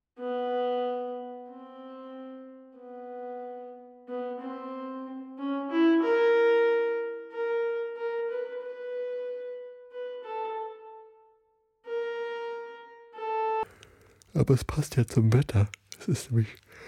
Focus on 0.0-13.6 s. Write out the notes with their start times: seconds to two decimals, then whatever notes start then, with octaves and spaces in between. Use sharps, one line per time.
0.19 B3
1.49 C4
2.78 B3
4.08 B3
4.40 C4
5.38 C#4
5.71 E4
6.03 A#4
7.32 A#4
7.96 A#4
8.30 B4
8.62 B4
9.92 B4
10.24 A4
11.86 A#4
13.15 A4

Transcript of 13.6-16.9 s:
Aber es passt ja zum Wetter. Es ist nämlich